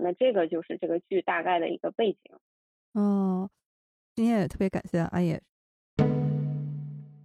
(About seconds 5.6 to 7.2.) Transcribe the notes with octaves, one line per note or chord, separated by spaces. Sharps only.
D3 G#3 B3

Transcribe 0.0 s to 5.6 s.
那这个就是这个剧大概的一个背景。哦，今天也特别感谢阿野